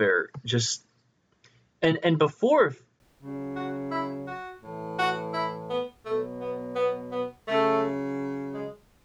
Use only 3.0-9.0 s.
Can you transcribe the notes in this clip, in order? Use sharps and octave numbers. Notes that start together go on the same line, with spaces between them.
C#3 F#3
F#4
E4
F#4
A2 E3
F#4
E4
B3
B2 F#3 A3
B3
B3
B3
C#3 F#3 A3
G#3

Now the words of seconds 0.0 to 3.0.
air. Just and and before